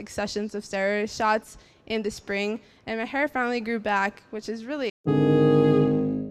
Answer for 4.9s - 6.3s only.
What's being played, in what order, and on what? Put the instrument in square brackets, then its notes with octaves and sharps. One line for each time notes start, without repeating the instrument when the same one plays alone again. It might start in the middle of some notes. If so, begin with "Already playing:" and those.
[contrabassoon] G#1 [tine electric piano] D3 [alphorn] D#3 [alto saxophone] G#4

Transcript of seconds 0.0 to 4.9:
like sessions of steroid shots in the spring, and my hair finally grew back, which is really